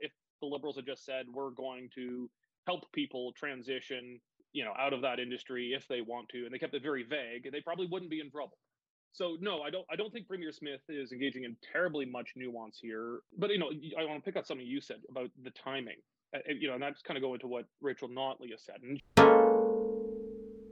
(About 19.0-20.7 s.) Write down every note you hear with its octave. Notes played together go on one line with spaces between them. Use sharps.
G#3 A#3 C#4 F4 A4 B4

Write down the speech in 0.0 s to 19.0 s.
If the liberals had just said we're going to help people transition, you know, out of that industry if they want to, and they kept it very vague, they probably wouldn't be in trouble. So no, I don't. I don't think Premier Smith is engaging in terribly much nuance here. But you know, I want to pick up something you said about the timing. Uh, you know, and that's kind of go into what Rachel Notley has said, and